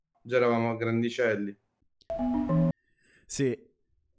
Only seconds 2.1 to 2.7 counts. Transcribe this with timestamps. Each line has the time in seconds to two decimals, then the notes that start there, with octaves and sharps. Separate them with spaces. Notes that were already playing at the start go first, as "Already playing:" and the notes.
Already playing: E5
2.19 B3
2.34 D4
2.49 E3